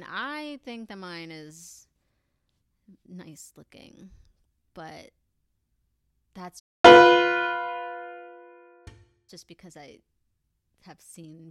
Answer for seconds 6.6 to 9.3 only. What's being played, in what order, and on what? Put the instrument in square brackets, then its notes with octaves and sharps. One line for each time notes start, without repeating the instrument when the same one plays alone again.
[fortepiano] F4 B4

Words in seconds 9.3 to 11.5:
just because I have seen